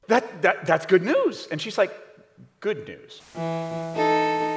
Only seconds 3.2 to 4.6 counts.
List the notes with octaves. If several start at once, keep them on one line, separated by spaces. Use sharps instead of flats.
E3
D#4 A4